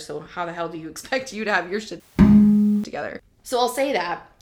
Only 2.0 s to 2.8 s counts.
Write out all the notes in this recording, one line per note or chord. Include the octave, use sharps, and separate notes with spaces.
G#3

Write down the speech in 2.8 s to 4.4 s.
together? So, I'll say that